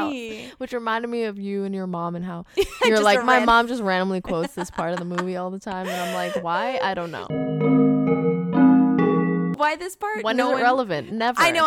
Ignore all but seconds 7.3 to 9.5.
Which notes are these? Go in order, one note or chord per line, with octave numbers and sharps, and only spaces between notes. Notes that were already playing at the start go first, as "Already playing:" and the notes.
Already playing: D#3 G#3 C4 A#4 D#5
G#3 C4 A#4
F3 A#4
G#3 C4 D#4
F3 G#4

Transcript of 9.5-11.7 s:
Why this part? When no is it one- relevant? Never. I know.